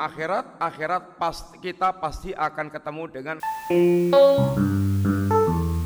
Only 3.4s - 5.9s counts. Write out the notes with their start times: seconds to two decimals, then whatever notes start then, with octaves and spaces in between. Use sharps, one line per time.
3.43 A5
3.70 F3
4.13 C#4
4.38 C2
4.57 G2
5.05 G2
5.31 A4
5.47 E2